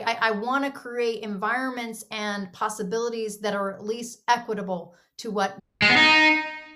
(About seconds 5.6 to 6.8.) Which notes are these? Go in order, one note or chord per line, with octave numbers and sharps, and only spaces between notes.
G#3
B3
D#4